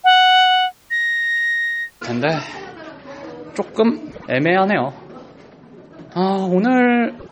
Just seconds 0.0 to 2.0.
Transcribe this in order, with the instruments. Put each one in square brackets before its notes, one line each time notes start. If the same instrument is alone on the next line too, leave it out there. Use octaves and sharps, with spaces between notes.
[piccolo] F#5
A#6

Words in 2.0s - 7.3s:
텐데 조금 애매하네요. 아, 오늘